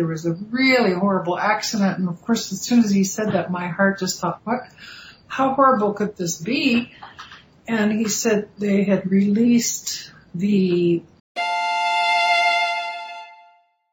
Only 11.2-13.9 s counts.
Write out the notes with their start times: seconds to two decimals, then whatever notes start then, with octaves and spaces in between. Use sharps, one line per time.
11.37 F5 A5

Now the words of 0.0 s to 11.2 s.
was a really horrible accident, and of course, as soon as he said that, my heart just thought, "What? How horrible could this be?" And he said they had released the.